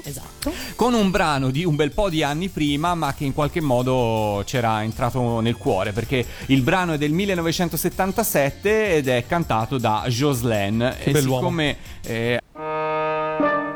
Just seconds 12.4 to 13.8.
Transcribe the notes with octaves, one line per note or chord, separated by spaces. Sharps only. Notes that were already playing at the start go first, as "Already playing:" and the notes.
D#3
D4 D5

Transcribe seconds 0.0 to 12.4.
Esatto. con un brano di un bel po' di anni prima, ma che in qualche modo c'era entrato nel cuore, perché il brano è del 1977 ed è cantato da Jocelyn. E bell'uomo. siccome eh,